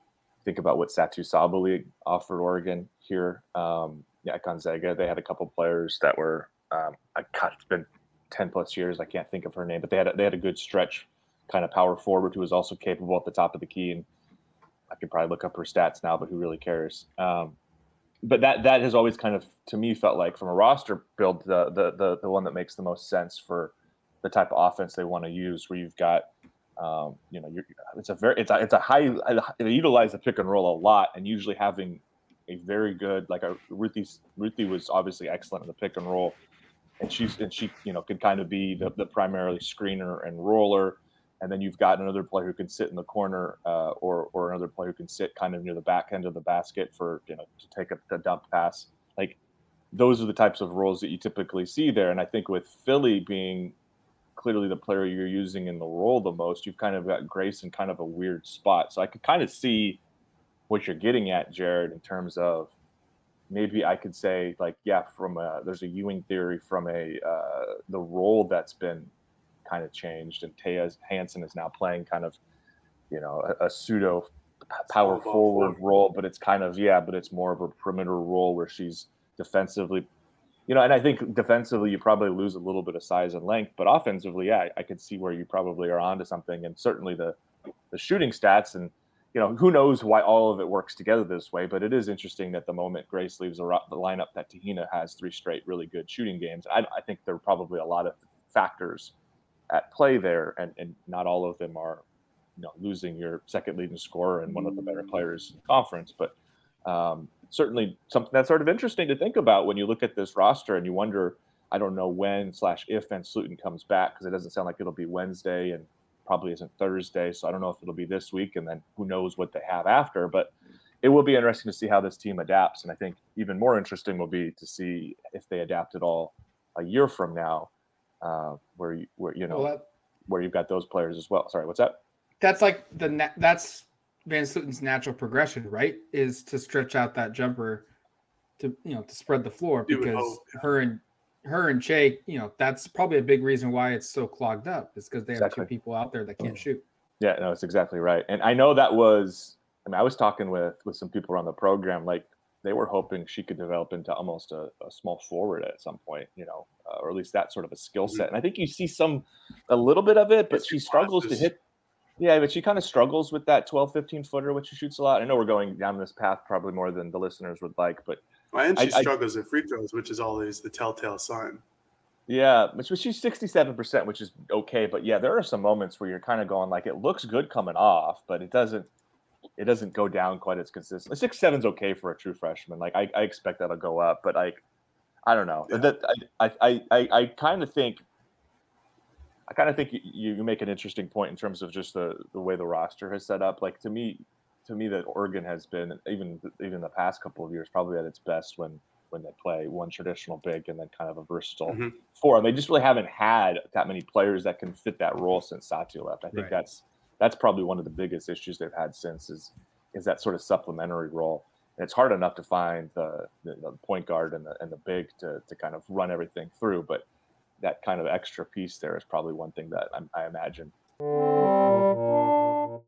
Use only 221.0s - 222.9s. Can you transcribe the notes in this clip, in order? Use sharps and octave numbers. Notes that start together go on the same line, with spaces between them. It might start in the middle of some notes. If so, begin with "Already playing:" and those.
Already playing: D3
C4
G3
A#2
A#2
D4
A#2
A#2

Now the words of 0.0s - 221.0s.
Think about what Satou Sabally offered Oregon here um, yeah, at Gonzaga. They had a couple players that were um, I God, it's been ten plus years. I can't think of her name, but they had a, they had a good stretch kind of power forward who was also capable at the top of the key and I could probably look up her stats now, but who really cares? Um, but that that has always kind of to me felt like from a roster build the the the, the one that makes the most sense for the type of offense they want to use, where you've got um, you know it's a very it's a it's a high they utilize the pick and roll a lot, and usually having a very good like a Ruthie Ruthie was obviously excellent in the pick and roll, and she's and she you know could kind of be the, the primarily screener and roller and then you've got another player who can sit in the corner, uh, or or another player who can sit kind of near the back end of the basket for you know to take a, a, dump pass. Like those are the types of roles that you typically see there. And I think with Philly being clearly the player you're using in the role the most, you've kind of got Grace in kind of a weird spot. So I could kind of see what you're getting at, Jared, in terms of maybe I could say like yeah, from a, there's a Ewing theory from a uh, the role that's been kind of changed, and Taya Hanson is now playing kind of you know a, a pseudo power forward role, but it's kind of yeah, but it's more of a perimeter role where she's defensively, you know, and I think defensively you probably lose a little bit of size and length, but offensively, yeah, I could see where you probably are onto something, and certainly the the shooting stats and you know who knows why all of it works together this way, but it is interesting that the moment Grace leaves the lineup, that Te-Hina has three straight really good shooting games. I, I think there are probably a lot of factors at play there, and, and not all of them are you know losing your second leading scorer and one of the better players in the conference, but um, certainly something that's sort of interesting to think about when you look at this roster and you wonder. I don't know when slash if VanSlooten comes back because it doesn't sound like it'll be Wednesday and probably isn't Thursday. So I don't know if it'll be this week and then who knows what they have after. But it will be interesting to see how this team adapts. And I think even more interesting will be to see if they adapt at all a year from now, uh, where you where you know well, that, where you've got those players as well. Sorry, what's that? that's like the that's VanSlooten's natural progression, right? Is to stretch out that jumper to you know to spread the floor because her and her and Che, you know, that's probably a big reason why it's so clogged up. Is because they exactly. have two people out there that can't shoot. Yeah, no, it's exactly right. And I know that was. I mean, I was talking with with some people around the program, like they were hoping she could develop into almost a, a small forward at some point, you know, uh, or at least that sort of a skill mm-hmm. set. And I think you see some, a little bit of it, but she struggles to hit yeah, but she kind of struggles with that 12, 15 footer, which she shoots a lot. I know we're going down this path probably more than the listeners would like, but well, and she I, struggles I, at free throws, which is always the telltale sign. Yeah, but she's 67%, which is okay. But yeah, there are some moments where you're kind of going like it looks good coming off, but it doesn't it doesn't go down quite as consistently. Six seven's okay for a true freshman. Like I, I expect that'll go up, but like I don't know. Yeah. That I I I, I kind of think I kind of think you, you make an interesting point in terms of just the, the way the roster has set up. Like to me, to me, that Oregon has been even even the past couple of years probably at its best when when they play one traditional big and then kind of a versatile mm-hmm. four. And they just really haven't had that many players that can fit that role since Satou left. I think right. that's that's probably one of the biggest issues they've had since is is that sort of supplementary role. And it's hard enough to find the, the, the point guard and the and the big to to kind of run everything through, but that kind of extra piece there is probably one thing that I, I imagine